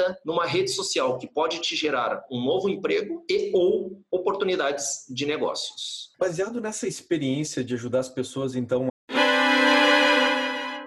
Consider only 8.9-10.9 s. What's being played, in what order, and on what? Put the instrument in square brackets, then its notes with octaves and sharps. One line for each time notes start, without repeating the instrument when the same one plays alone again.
[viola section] C4 D4 B4 C5 G#5 B5